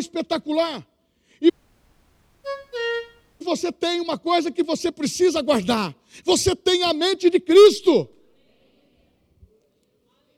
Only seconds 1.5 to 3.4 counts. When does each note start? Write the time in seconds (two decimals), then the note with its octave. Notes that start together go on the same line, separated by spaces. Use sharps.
2.45 C#5
2.73 B4
2.76 A#4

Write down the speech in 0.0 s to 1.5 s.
espetacular. E